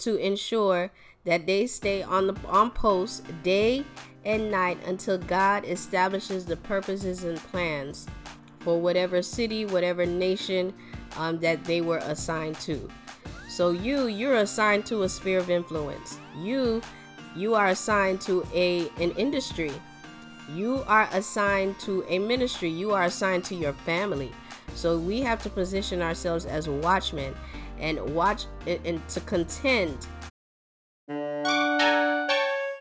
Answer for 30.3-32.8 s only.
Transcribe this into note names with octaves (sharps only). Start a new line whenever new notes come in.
D3 D4
F#5 C#6 D6
A4 D5 G#5 A#5
C#5 G5 A5 C#6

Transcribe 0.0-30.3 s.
to ensure that they stay on the on post day and night until God establishes the purposes and plans for whatever city, whatever nation um, that they were assigned to. So you, you're assigned to a sphere of influence. You, you are assigned to a an industry. You are assigned to a ministry. You are assigned to your family. So we have to position ourselves as watchmen and watch and to contend